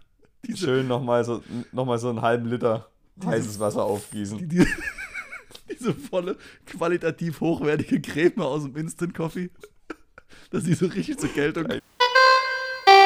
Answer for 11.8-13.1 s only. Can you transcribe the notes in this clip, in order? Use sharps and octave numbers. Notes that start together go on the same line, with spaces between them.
B4
C5
G4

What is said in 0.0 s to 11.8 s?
Diese, schön nochmal so, noch mal so einen halben Liter heißes Wasser aufgießen. die, die, diese volle, qualitativ hochwertige Creme aus dem Instant Coffee, dass die so richtig zur Geltung Geil.